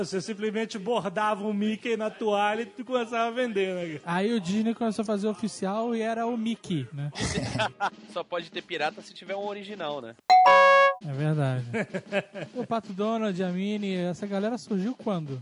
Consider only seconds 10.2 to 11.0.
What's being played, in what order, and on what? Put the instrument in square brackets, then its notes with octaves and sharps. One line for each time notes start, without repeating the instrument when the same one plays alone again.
[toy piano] F#5
[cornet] C#5 [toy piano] B5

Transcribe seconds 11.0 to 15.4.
É verdade. o Pato Donald, a Minnie, essa galera surgiu quando?